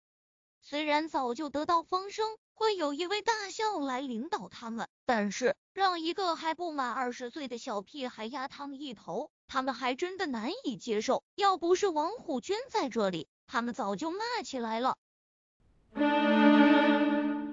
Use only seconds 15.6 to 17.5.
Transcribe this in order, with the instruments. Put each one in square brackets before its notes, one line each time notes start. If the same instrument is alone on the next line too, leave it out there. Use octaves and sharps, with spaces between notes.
[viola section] A3 D4 D#4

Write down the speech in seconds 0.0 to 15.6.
虽然早就得到风声，会有一位大校来领导他们，但是让一个还不满二十岁的小屁孩压他们一头，他们还真的难以接受。要不是王虎军在这里，他们早就骂起来了。